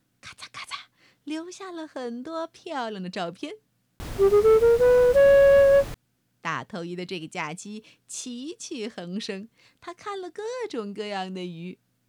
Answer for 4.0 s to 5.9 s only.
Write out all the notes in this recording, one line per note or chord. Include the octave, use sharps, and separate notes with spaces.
G4
G#4
A4
A#4
B4
C#5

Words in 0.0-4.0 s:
咔嚓咔嚓，留下了很多漂亮的照片。